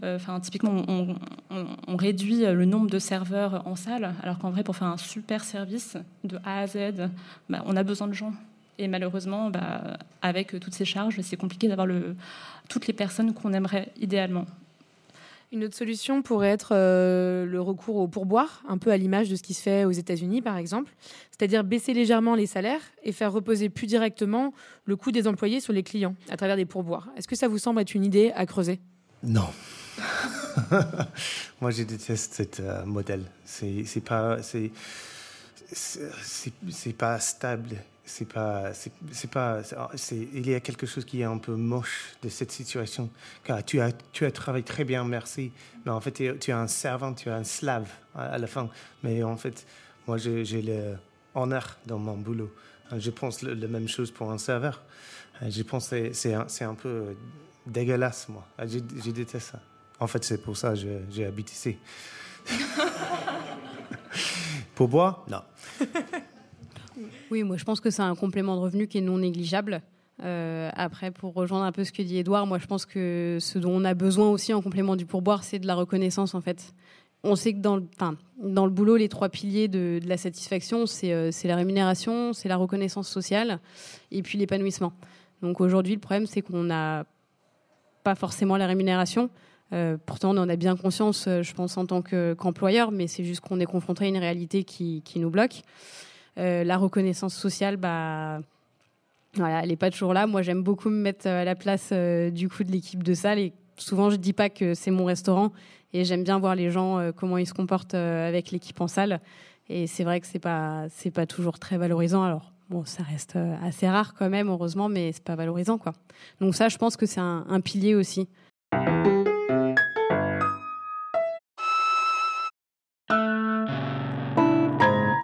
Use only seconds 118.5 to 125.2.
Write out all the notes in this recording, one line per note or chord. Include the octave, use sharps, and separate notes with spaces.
C2
E2
G3
G#4
C3
G#6
A4
G1
D#6
E5
E6
A3 E5 E6 F#6
A#2 C#3
D4 E4
G#2 A#5 B5 G#6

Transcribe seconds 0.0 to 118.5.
Enfin, typiquement, on, réduit le nombre de serveurs en salle, alors qu'en vrai, pour faire un super service de A à Z, on a besoin de gens Et malheureusement, bah, avec toutes ces charges, c'est compliqué d'avoir le, toutes les personnes qu'on aimerait idéalement. Une autre solution pourrait être euh, le recours au pourboire, un peu à l'image de ce qui se fait aux États-Unis, par exemple, c'est-à-dire baisser légèrement les salaires et faire reposer plus directement le coût des employés sur les clients à travers des pourboires. Est-ce que ça vous semble être une idée à creuser? Non. Moi, je déteste ce euh, modèle. C'est pas, c'est, pas stable c'est pas, c'est pas, c'est, il y a quelque chose qui est un peu moche de cette situation. Car tu as, tu as travaillé très bien, merci. Mais en fait, tu es un servant, tu es un slave à la fin. Mais en fait, moi, j'ai le honneur dans mon boulot. Je pense la même chose pour un serveur. Je pense que c'est un, un peu dégueulasse, moi. Je, je déteste ça. En fait, c'est pour ça que j'ai habité ici. pour boire Non. Oui, moi je pense que c'est un complément de revenu qui est non négligeable. Euh, après, pour rejoindre un peu ce que dit Edouard, moi je pense que ce dont on a besoin aussi en complément du pourboire, c'est de la reconnaissance en fait. On sait que dans le, dans le boulot, les trois piliers de, la satisfaction, c'est euh, la rémunération, c'est la reconnaissance sociale et puis l'épanouissement. Donc aujourd'hui, le problème, c'est qu'on n'a pas forcément la rémunération. Euh, pourtant, on en a bien conscience, euh, je pense, en tant qu'employeur, mais c'est juste qu'on est confronté à une réalité qui, nous bloque. Euh, la reconnaissance sociale, bah, voilà, elle n'est pas toujours là. Moi, j'aime beaucoup me mettre à la place du coup de l'équipe de salle. Et souvent je dis pas que c'est mon restaurant et j'aime bien voir les gens comment ils se comportent avec l'équipe en salle. Et c'est vrai que c'est pas pas toujours très valorisant. Alors bon ça reste assez rare quand même heureusement mais c'est pas valorisant quoi. Donc ça je pense que c'est un pilier aussi